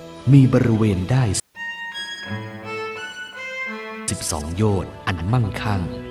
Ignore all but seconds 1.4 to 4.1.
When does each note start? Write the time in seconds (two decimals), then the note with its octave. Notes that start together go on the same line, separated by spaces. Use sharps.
1.56 A#5
1.95 G#6
2.26 A2
2.65 A4
2.97 F#6
3.34 C5
3.69 A3